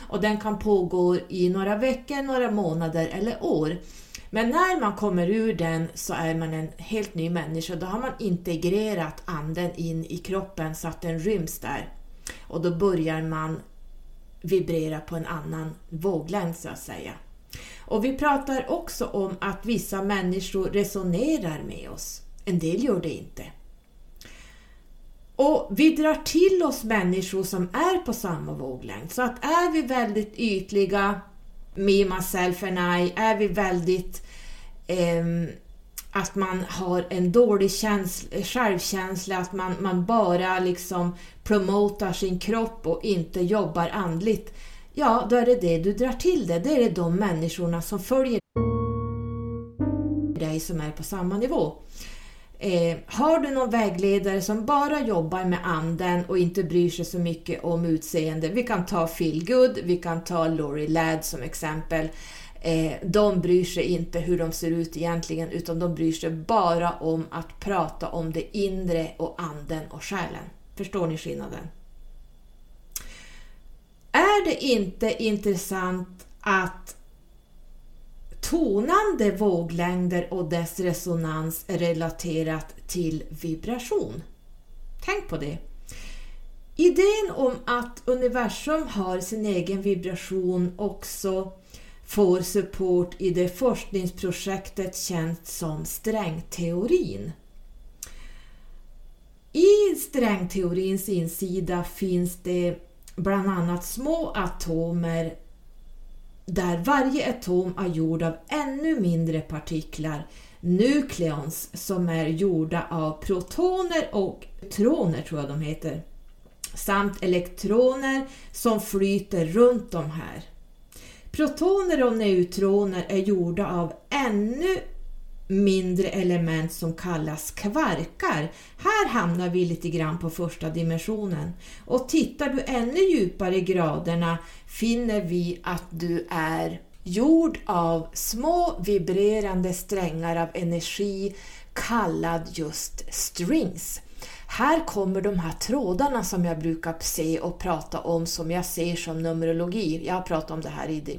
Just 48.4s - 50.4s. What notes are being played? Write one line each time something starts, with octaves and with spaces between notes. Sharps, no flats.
D2 A2 A#3 A#4 C#6
G1 G2 C4 D4 D#4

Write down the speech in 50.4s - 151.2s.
dig som är på samma nivå. Eh, har du någon vägledare som bara jobbar med anden och inte bryr sig så mycket om utseende, vi kan ta Feel Good, vi kan ta Lori Ladd som exempel. Eh, de bryr sig inte hur de ser ut egentligen utan de bryr sig bara om att prata om det inre och anden och själen. Förstår ni skillnaden? Är det inte intressant att tonande våglängder och dess resonans är relaterat till vibration? Tänk på det. Idén om att universum har sin egen vibration också får support i det forskningsprojektet känt som strängteorin. I strängteorins insida finns det bland annat små atomer där varje atom är gjord av ännu mindre partiklar, nukleons, som är gjorda av protoner och neutroner tror jag de heter, samt elektroner som flyter runt de här. Protoner och neutroner är gjorda av ännu mindre element som kallas kvarkar. Här hamnar vi lite grann på första dimensionen. Och tittar du ännu djupare i graderna finner vi att du är gjord av små vibrerande strängar av energi kallad just strings. Här kommer de här trådarna som jag brukar se och prata om som jag ser som Numerologi. Jag har pratat om det här i